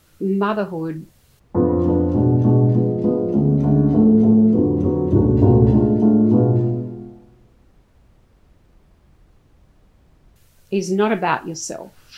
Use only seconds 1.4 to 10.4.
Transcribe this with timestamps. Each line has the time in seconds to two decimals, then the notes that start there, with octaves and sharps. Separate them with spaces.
1.55 F2 F3 B3 D4
1.84 F2 F3 B3 D4
2.14 B2 G#3 D4
2.44 B2 G#3 D4
2.74 F3 G#3 B3
3.04 F3 G#3 B3
3.33 D2 D3 G#3 C#4
3.63 D2 D3 G#3 C#4
3.93 A2 F3 A3
4.23 A2 F3 A3
4.53 F2 D3 F#3 B3
4.83 F2 D3 F#3 B3
5.12 C#2 B2 A3 D4 F#4
5.42 C#2 B2 A3 D4 F#4
5.72 A2 G#3 D4 F4
6.02 A2 G#3 D4 F4
6.31 B2 G#3 B3 F4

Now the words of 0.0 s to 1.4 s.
motherhood